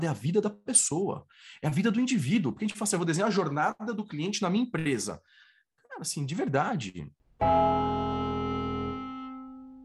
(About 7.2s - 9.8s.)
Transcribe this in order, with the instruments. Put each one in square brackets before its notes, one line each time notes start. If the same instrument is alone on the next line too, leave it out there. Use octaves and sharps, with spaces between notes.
[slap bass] E1 [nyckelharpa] C4 [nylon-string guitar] E5 [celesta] G#5